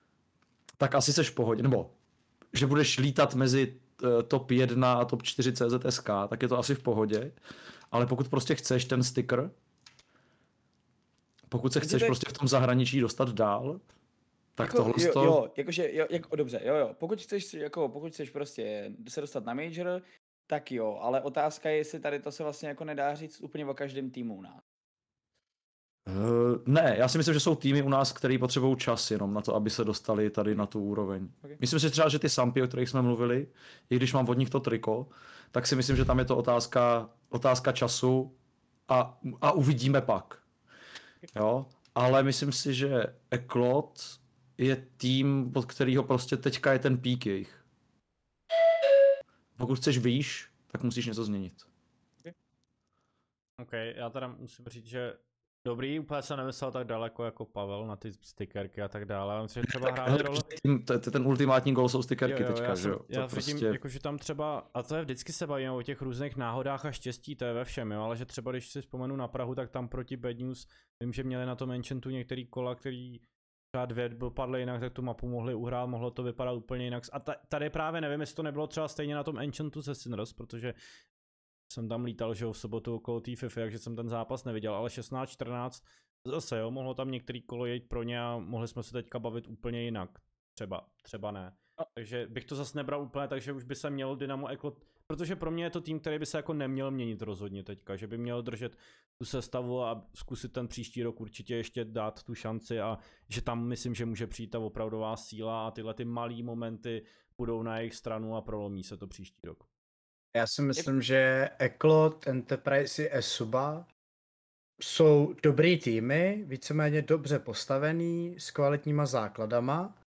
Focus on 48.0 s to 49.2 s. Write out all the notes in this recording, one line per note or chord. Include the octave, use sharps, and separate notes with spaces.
E5
C#5